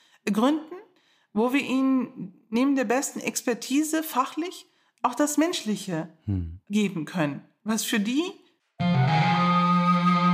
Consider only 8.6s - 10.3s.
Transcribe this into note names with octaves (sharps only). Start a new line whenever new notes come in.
F3 F5
C3 F#5
D#3 G#5
F3 G#5
D#6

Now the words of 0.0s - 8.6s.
gründen, wo wir ihnen neben der besten Expertise fachlich auch das Menschliche hm. geben können, was für die